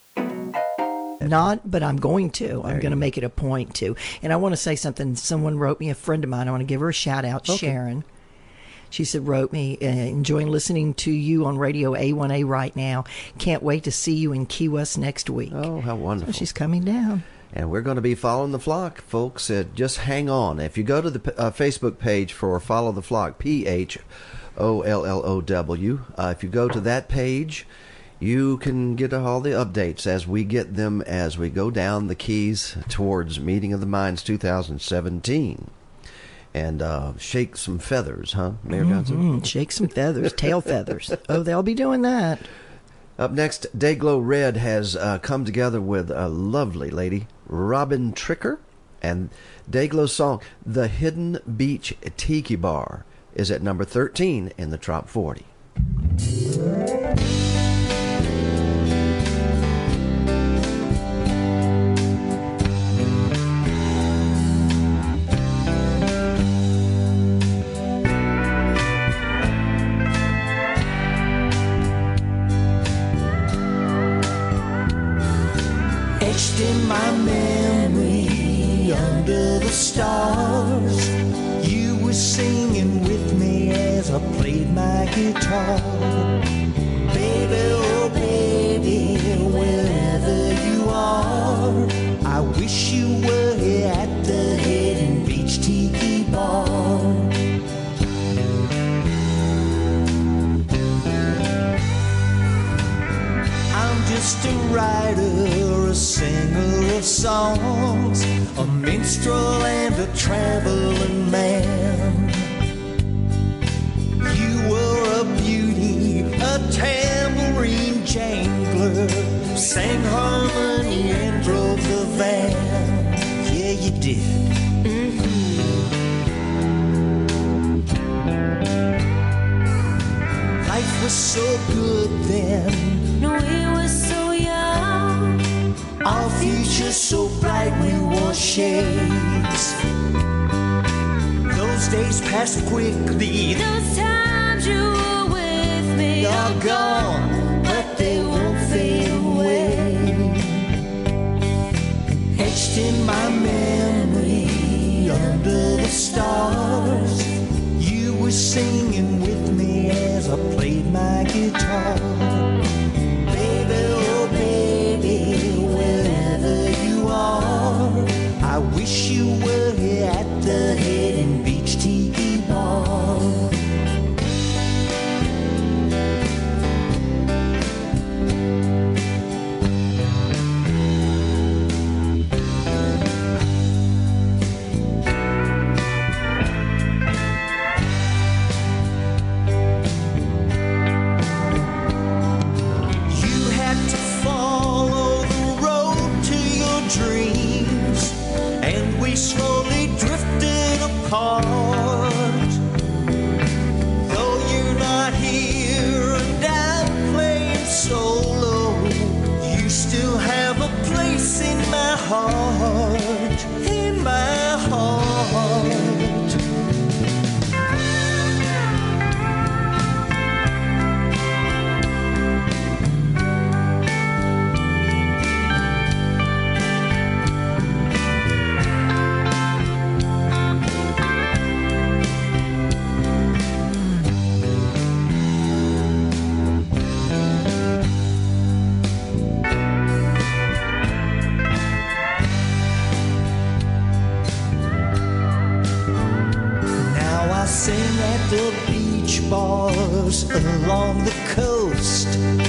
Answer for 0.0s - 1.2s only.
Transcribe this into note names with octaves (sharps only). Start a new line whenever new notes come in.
F#3 G3 A3 B3 E4 B4
C#2 B2 F#3
B4 C5 D#5 F5 A5 B5
D#4 G4 C5 F5 F#5 A#5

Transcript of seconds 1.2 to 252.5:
You? not, but I'm going to. I'm going to make it a point to. And I want to say something. Someone wrote me, a friend of mine. I want to give her a shout out, Okay. Sharon. She said, wrote me, uh, enjoying listening to you on Radio A1A right now. Can't wait to see you in Key West next week. Oh, how wonderful! she's coming down. And we're going to be following the flock, folks. Uh, just hang on. If you go to the uh, Facebook page for Follow the Flock, P H O L L O W, uh, if you go to that page, you can get all the updates as we get them as we go down the keys towards Meeting of the Minds 2017. And uh, shake some feathers, huh, Mayor Johnson? Mhm, Shake some feathers, tail feathers. Oh, they'll be doing that. Up next, Dayglow Red has uh, come together with a lovely lady, Robin Tricker, and Dayglow's song, The Hidden Beach Tiki Bar, is at number 13 in the Top 40. Baby, oh baby, wherever you are, I wish you were here at the Hidden Beach Tiki Bar. I'm just a writer, a singer of songs, a minstrel and a traveling man. A beauty, a tambourine jangler, sang harmony and drove the van. Yeah, you did. Mm-hmm. Life was so good then. No, we were so young. Our future so bright we wore shades. Those days passed quickly. Those times you were with me are gone, but they won't fade away. Etched in my memory under the stars, you were singing with me as I played my guitar. Baby, oh baby, wherever you are, I wish you were in bars along the coast,